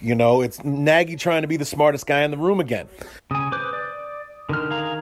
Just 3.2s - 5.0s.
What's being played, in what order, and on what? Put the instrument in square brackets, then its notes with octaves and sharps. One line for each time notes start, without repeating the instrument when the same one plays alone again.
[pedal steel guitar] C#3 G#5 [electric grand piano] D#6
[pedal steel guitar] B4 C5 D6
D5
[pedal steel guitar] D3 F6 [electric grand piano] D#3 A#4
[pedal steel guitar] G#4 F5 A#5